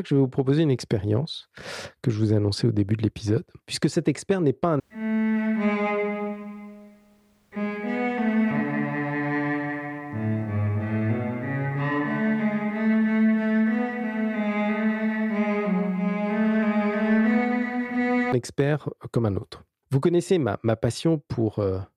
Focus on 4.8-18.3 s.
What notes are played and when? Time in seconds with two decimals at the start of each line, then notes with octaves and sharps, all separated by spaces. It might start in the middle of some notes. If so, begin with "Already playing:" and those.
4.94 A3
5.58 G#3
7.53 G#3
7.86 B3
8.18 A3
8.50 D3
10.12 A2
10.45 G#2
10.77 A2
11.10 B2
11.42 C#3
11.75 D3
12.07 A3
12.39 G#3
12.73 A3
13.04 A3
13.37 A3
13.70 B3
14.03 A3
14.35 G#3
14.68 A3
15.32 G#3
15.64 F#3
15.97 G#3
16.29 A3
16.62 G#3
16.94 A3
17.27 B3
17.92 B3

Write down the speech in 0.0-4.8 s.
que je vais vous proposer une expérience que je vous ai annoncée au début de l'épisode, puisque cet expert n'est pas un